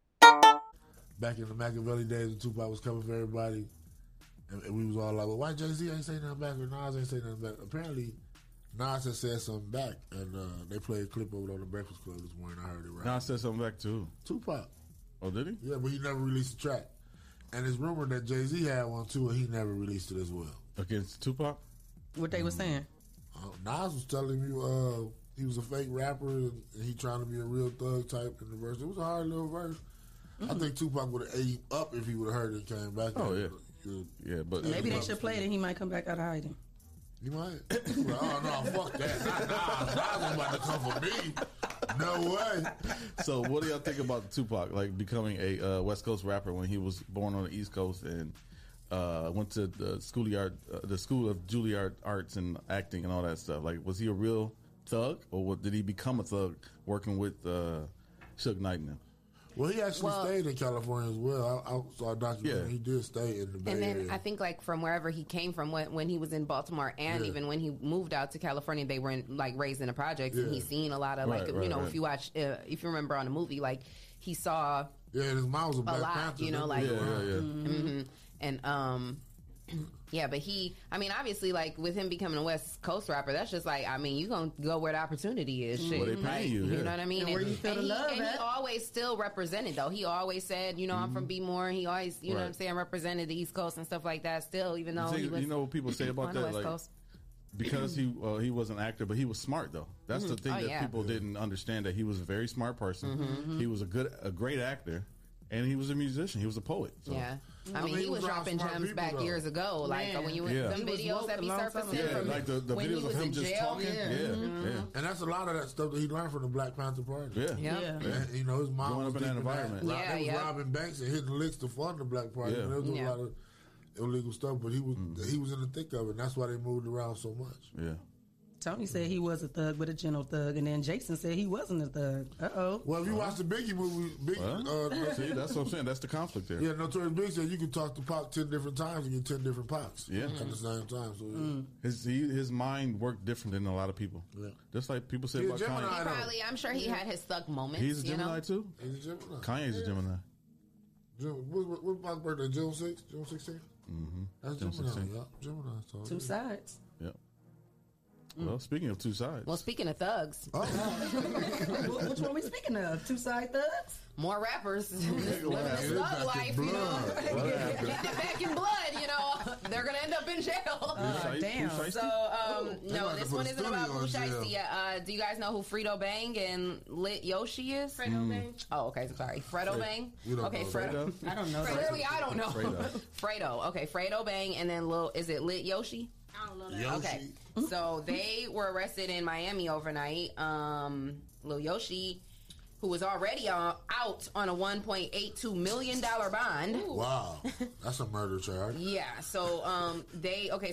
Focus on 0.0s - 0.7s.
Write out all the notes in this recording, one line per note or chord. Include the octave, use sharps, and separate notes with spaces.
D3 A#4
A4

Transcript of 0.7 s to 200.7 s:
back in the Machiavelli days when Tupac was coming for everybody, and, and we was all like, "Well, why Jay Z ain't say nothing back or Nas ain't say nothing back?" Apparently, Nas had said something back, and uh, they played a clip of it on the Breakfast Club this morning. I heard it right. Now I said something back too. Tupac, Oh, did he? yeah, but he never released the track, and it's rumored that Jay Z had one too, and he never released it as well. Against Tupac? What they were saying. Uh, Nas was telling you uh, he was a fake rapper and he trying to be a real thug type in the verse. It was a hard little verse. I think Tupac would have ate him up if he would have heard it and came back. Oh, yeah. You, Yeah, but Maybe they should play it and he might come back out of hiding. you might. Well, oh, no, fuck that. Nah, Nas. Nas ain't about to come for me. No way. so what do y'all think about Tupac like becoming a uh, West Coast rapper when he was born on the East Coast and uh, went to the schoolyard, uh, the school of Juilliard arts and acting and all that stuff? Like, was he a real thug, or what, did he become a thug working with uh, Suge Knight? and them? Well, he actually Well- stayed in California as well. I, I saw a documentary. Yeah. He did stay in the Bay And then Area. I think like from wherever he came from when, when he was in Baltimore and Yeah. even when he moved out to California, they were in, like raised in the projects and Yeah. he's seen a lot of like Right, you know right. if you watch uh, if you remember on the movie like he saw yeah, and his mom was a a Black lot Panther. you know They like moved around. Mhm. and um yeah but he I mean obviously like with him becoming a West Coast rapper that's just like I mean you gonna go where the opportunity is shit Where they paying Like, you, yeah. know what I mean And where you feel the he, love and he always still represented though he always said you know I'm from B more he always you know what I'm saying represented the East Coast and stuff like that still even though You he see- was you know what people say about that? Like, Coast because he uh, he was an actor, but he was smart though. That's the Mhm. thing Oh, that yeah. people didn't understand that he was a very smart person. Mhm. He was a good, a great actor, and he was a musician. He was a poet. So. Yeah. I I mean, mean, he he was was dropping gems back though. years ago. Like Man. when you Yeah. them He videos that a be surfacing. Yeah, from like the, the when videos he was of him in just jail. talking. Yeah. Yeah, Mhm. yeah. And that's a lot of that stuff that he learned from the Black Panther Party. Yeah. Yeah. Yeah. And, you know, his mom Growing was up in that environment. Rob- Yeah, they was yeah. robbing banks and hitting licks to fund the Black Party. Yeah. And they was doing Yeah. a lot of illegal stuff, but he was Mm. he was in the thick of it. And that's why they moved around so much. Yeah. Tony said he was a thug, but a gentle thug, and then Jason said he wasn't a thug. Uh oh. Well, if you watch the Biggie movie, Biggie, Well, uh, see, that's what I'm saying. That's the conflict there. yeah, Notorious Big said you can talk to Pac ten different times and get ten different Pacs Yeah. at the same time. So Mm. His he, his mind worked different than a lot of people. Yeah. Just like people say about Gemini, Kanye. He probably, I'm sure he had his thug moments. He's a you Gemini know? too. he's a Gemini. Kanye's a Gemini. June, what, what, what's my birthday? June 6th? June 16th? Mm-hmm. That's June Gemini. 16th. Yeah, Gemini. So, Two sides. Yep. Well, speaking of two sides, Well, speaking of thugs, Oh, Which one are we speaking of? Two side thugs? more rappers What living this happened? thug Back in life, you know, blood. What happened? back in blood. You know, they're gonna end up in jail. Uh, damn. So, um, no, this one isn't about studio Blue. Shiesty yet. Uh, do you guys know who Frito Bang and Lit Yoshi is? Fredo Bang. Oh, okay. Sorry. Fredo Bang. Okay, Fredo. Fredo? I don't know. Clearly, I don't know. Fredo. Fredo. Okay, Fredo Bang, and then Lil. Is it Lit Yoshi? I don't know that. Yoshi. Okay. So they were arrested in Miami overnight. Um, Lil Yoshi, who was already uh, out on a $1.82 million bond. Wow. That's a murder charge. Yeah, so um, they okay.